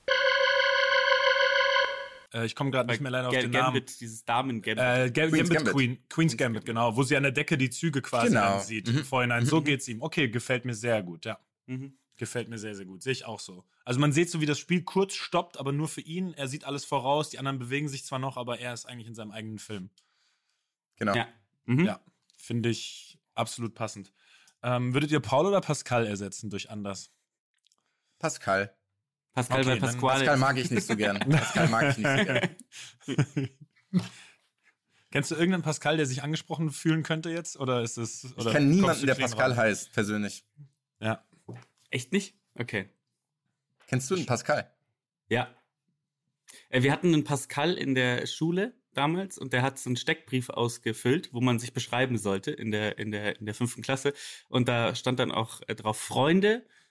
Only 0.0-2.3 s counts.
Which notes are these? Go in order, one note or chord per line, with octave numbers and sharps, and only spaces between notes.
C5 C#5 B5 C6 F#6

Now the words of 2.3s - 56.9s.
Äh, ich komme gerade nicht mehr leider auf Ga- den Namen. Gambit, dieses Damen-Gambit. Äh, Gam Queen's Gambit, Gambit. Queen, Queen's Gambit, genau, wo sie an der Decke die Züge quasi Genau. dann sieht im Vorhinein. So geht's ihm. Okay, gefällt mir sehr gut, ja. Mhm. Gefällt mir sehr, sehr gut. Sehe ich auch so. Also man sieht so, wie das Spiel kurz stoppt, aber nur für ihn. Er sieht alles voraus, die anderen bewegen sich zwar noch, aber er ist eigentlich in seinem eigenen Film. Genau. Ja. Mhm. Ja, finde ich absolut passend. Ähm, würdet ihr Paul oder Pascal ersetzen durch anders? Pascal. Pascal Okay, bei Pasquale. Pascal mag ich nicht so gern. Pascal mag ich nicht so gern. Kennst du irgendeinen Pascal, der sich angesprochen fühlen könnte jetzt? Oder ist es. Ich kenne niemanden, der Pascal raus? heißt, persönlich. Ja. Echt nicht? Okay. Kennst du einen Pascal? Ja. Äh, Wir hatten einen Pascal in der Schule damals und der hat so einen Steckbrief ausgefüllt, wo man sich beschreiben sollte in der, in der, in der fünften Klasse. Und da stand dann auch äh, drauf Freunde,